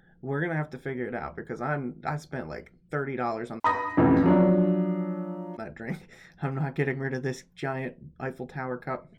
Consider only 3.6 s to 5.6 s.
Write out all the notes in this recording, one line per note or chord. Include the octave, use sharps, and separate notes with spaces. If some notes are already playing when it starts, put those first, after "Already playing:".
B5 D#6 A#6
A1 F2 C3 E3
F3 F#3 D4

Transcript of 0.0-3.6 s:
We're gonna have to figure it out because I'm I spent like thirty dollars on